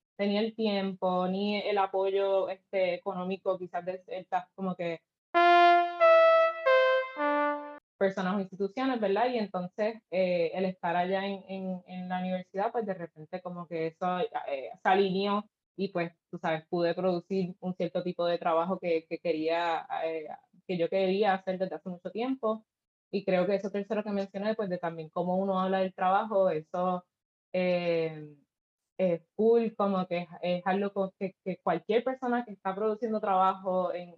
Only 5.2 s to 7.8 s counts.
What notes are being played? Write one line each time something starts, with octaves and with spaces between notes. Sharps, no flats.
F4
E5
C5
D4